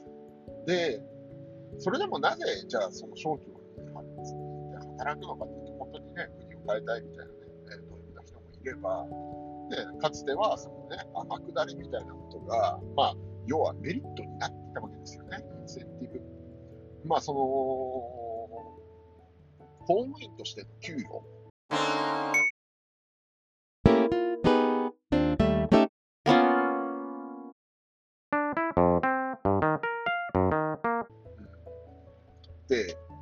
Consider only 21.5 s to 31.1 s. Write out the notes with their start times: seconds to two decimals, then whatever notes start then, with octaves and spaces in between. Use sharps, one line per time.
21.71 D3 A#3 C4 C#4 D#4
22.34 C#7
23.86 A3 A#3 C#4 E4 G4 A#4
24.12 F4
24.44 B3 D#4 G4 G#4 B4
25.12 D#2 C4 D4 F4
25.39 D#2 G3 A3 E5
25.72 A3 C#4 D#4 G4 A4 E5
26.26 A#3 B3 C#4 F4
28.33 D4
28.57 E4
28.77 F2
29.03 C4
29.45 G2
29.62 D#3
29.83 A#4
30.06 F5
30.35 F#2
30.52 D#3
30.84 A#3